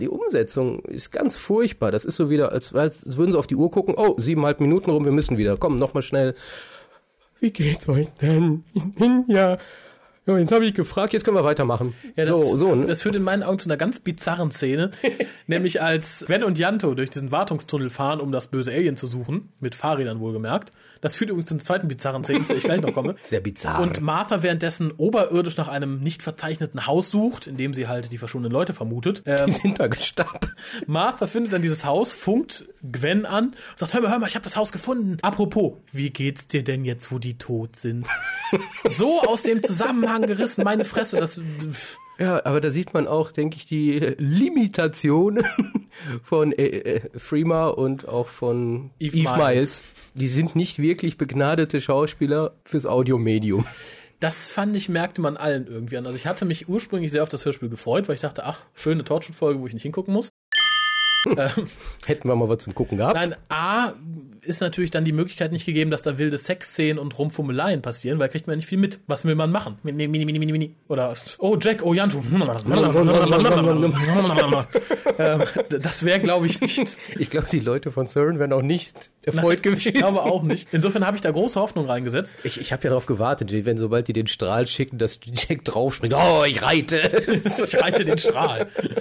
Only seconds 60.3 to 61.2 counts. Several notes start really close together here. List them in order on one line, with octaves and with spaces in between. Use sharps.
A6 G7 C7 D#6